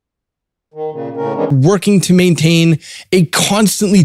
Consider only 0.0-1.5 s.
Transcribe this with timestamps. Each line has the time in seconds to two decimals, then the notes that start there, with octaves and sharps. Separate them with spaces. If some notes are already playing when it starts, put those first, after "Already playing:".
0.74 D#3
0.92 A#2 C#3
1.17 A2 C#3 C#4 A#4
1.36 D#3 E3 G#3 B3 C#4 D4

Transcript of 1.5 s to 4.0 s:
working to maintain a constantly